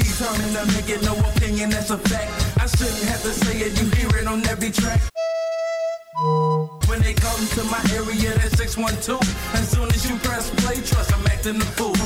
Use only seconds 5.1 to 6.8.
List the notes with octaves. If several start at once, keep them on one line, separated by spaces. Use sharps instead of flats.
E5
D#3 B5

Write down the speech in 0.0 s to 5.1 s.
to make it no opinion, that's a fact. I shouldn't have to say it, you hear it on every track.